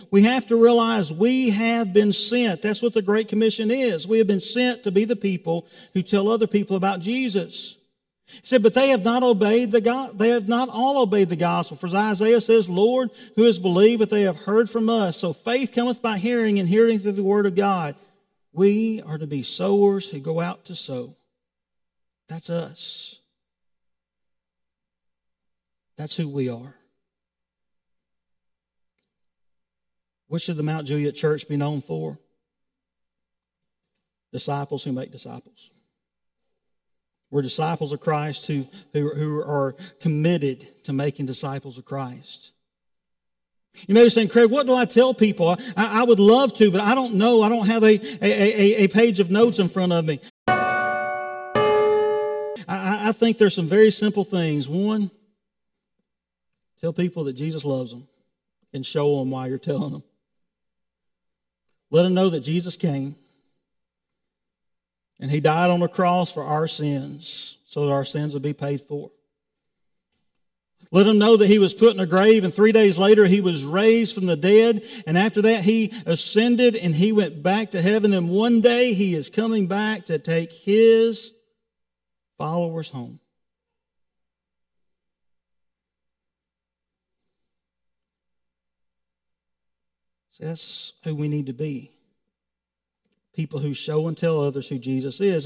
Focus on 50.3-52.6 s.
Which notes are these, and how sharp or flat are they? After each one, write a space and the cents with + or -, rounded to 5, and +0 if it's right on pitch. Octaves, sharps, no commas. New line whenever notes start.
F#4 +0 D5 +15
G#4 +35 D5 +10